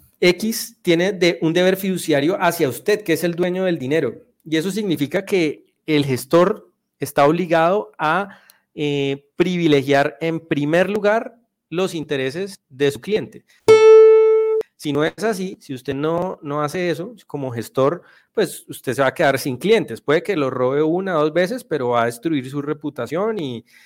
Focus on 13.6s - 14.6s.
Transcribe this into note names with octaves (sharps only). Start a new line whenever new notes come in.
A4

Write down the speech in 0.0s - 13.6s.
X tiene de un deber fiduciario hacia usted, que es el dueño del dinero. Y eso significa que el gestor está obligado a eh, privilegiar en primer lugar los intereses de su cliente.